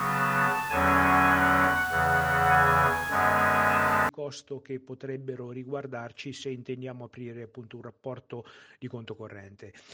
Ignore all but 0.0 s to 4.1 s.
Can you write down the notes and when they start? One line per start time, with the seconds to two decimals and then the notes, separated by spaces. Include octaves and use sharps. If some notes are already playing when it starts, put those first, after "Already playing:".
Already playing: C#3 F#3 B3
0.10 A5
0.40 A5
0.70 E2 D3 F#3 C#4 G#5
1.29 F#5
1.90 E2 C#3 E3
2.50 G#5
3.10 F#2 D3 G#3 B3
3.69 A5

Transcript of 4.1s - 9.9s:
costo che potrebbero riguardarci se intendiamo aprire appunto un rapporto di conto corrente.